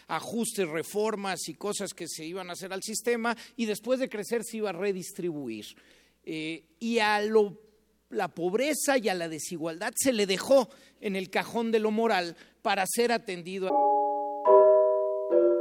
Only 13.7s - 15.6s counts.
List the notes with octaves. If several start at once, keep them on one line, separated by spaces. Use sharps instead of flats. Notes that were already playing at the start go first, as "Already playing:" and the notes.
Already playing: D4 G#4 D5 G#5
G4 B4 D#5 B5
F4 B4 D5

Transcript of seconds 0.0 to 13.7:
ajustes, reformas y cosas que se iban a hacer al sistema y después de crecer se iba a redistribuir. Eh, y a la pobreza y a la desigualdad se le dejó en el cajón de lo moral para ser atendido